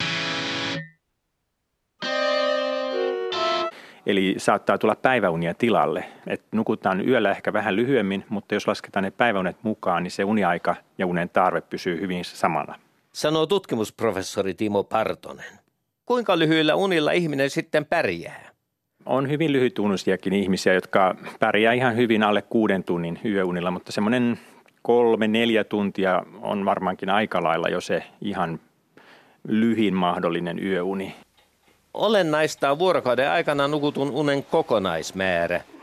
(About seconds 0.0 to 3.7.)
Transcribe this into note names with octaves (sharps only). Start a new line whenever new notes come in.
C#3 E3
C4 D5 D#5
F#4 A#4
F4 A4 E5